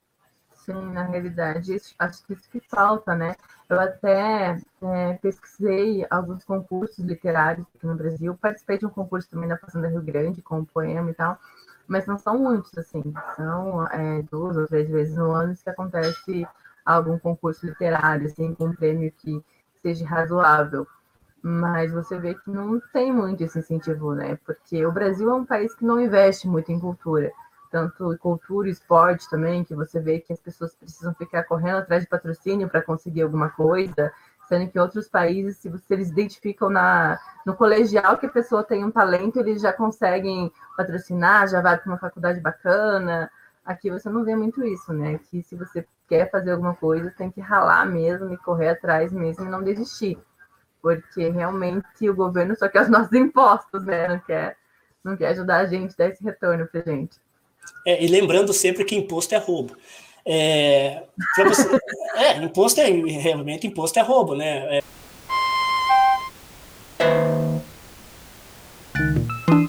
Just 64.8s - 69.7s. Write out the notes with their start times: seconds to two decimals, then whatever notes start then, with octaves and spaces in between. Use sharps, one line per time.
65.31 C6
65.90 G5
67.00 D#2 B4 C5 E5
68.95 C#2 D#3 F#6 A6 D7
69.16 A#2
69.30 E6
69.48 E3 D4 C6 D#6 E6